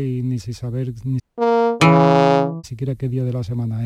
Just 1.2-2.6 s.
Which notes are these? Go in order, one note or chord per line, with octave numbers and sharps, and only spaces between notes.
A#3
C#3 E3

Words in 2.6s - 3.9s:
siquiera qué día de la semana